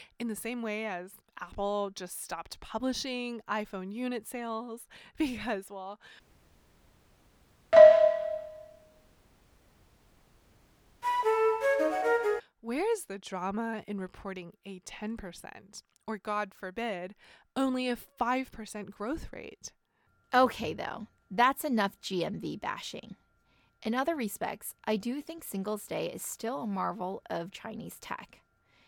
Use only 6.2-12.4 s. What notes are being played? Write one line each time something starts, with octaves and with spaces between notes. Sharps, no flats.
D#5 E5
B5
A4
C#5
D#4
F#5
A#4
G#4